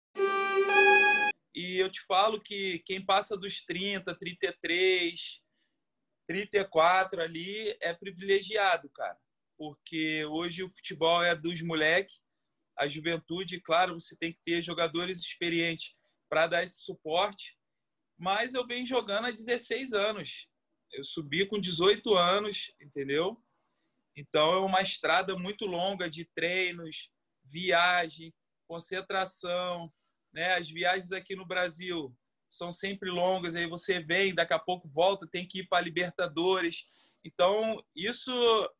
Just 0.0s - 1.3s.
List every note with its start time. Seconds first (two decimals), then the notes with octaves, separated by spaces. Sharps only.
0.17 G4
0.72 G#5